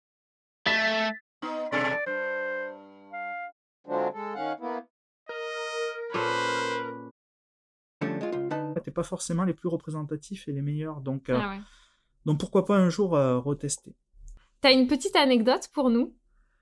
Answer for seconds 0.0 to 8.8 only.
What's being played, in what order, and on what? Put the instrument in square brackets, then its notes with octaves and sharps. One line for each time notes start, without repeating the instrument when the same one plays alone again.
[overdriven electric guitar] A3 [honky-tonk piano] A6 B6
[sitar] B3 D#4
[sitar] G2 B2 A4 [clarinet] D5
[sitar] G2 [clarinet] C5
[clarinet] F5
[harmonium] D3 F3 F#3 G#3 C4 D4
G#3 A4
D#3 C#4 F5 F#5
A#3 B3 E4
[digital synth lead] A#4 [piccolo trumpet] D#5
[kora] A#2 C#4 A4 [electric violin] B4 [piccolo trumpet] C5
[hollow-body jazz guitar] D3 F3 G3 A3 C#4 D4
G#3 F4
C#2 F4
D3 D#4 B4 A5